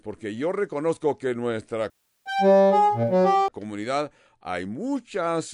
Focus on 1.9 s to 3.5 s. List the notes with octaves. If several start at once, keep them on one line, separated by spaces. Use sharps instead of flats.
G5
G3
G#4
A#2
F#3
G4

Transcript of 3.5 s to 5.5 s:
comunidad hay muchas